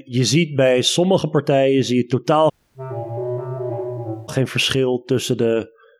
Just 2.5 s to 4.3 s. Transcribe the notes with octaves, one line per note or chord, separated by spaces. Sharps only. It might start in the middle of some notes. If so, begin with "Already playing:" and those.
C3
A#2
A#2
B2
C3
B2
A#2
B2
A#2
A2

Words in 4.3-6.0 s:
geen verschil tussen de